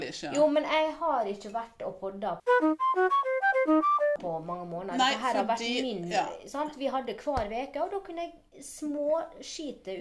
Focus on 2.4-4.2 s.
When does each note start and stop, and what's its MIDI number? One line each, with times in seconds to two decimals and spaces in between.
2.47 2.58 71
2.61 2.72 63
2.79 2.94 84
2.95 3.06 66
3.10 3.22 85
3.24 3.38 72
3.41 3.50 79
3.54 3.65 72
3.67 3.79 63
3.82 3.97 86
4.00 4.14 74